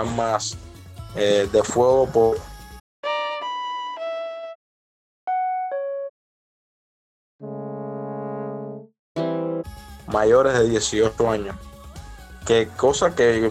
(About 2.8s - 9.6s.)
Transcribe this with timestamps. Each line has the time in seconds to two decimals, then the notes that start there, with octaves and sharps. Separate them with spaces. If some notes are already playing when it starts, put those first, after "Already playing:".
3.03 D5 A#5
3.41 B5
3.98 E5
5.27 F#5
5.72 C#5
7.42 C#3 G#3 A3
9.16 E3 G3 C4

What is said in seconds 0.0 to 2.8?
armas de fuego por